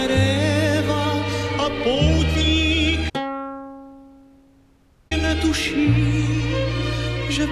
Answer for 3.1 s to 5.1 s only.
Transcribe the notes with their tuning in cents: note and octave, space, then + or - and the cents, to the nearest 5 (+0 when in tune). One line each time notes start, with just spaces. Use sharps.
C#4 -30